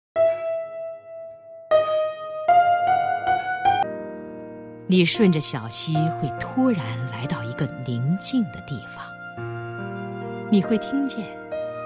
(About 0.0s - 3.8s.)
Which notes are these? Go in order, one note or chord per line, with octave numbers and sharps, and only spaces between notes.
E5
D#5
F5
F#5
F#5
G5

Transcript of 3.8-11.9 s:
你顺着小溪，会突然来到一个宁静的地方。你会听见